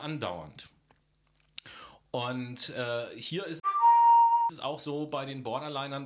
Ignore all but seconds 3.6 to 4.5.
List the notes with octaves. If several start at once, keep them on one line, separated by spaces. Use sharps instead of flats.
D6
A#5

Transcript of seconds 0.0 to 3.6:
andauernd. Und äh, hier ist